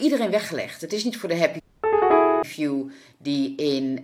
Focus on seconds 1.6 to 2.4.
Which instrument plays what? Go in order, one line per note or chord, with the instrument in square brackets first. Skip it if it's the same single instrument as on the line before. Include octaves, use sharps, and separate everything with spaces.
[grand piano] A4
G#4
F#4
E4 G#4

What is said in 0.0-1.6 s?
iedereen weggelegd. Het is niet voor de happy